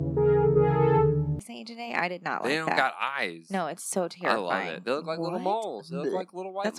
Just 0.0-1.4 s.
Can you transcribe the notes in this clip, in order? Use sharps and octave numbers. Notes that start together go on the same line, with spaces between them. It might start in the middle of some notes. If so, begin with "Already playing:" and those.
Already playing: D#2 C#3 E3
G#4 A#4
A#4
D2 C#3 E3 A4
G#4 A#4
A4
A4
D#2 D3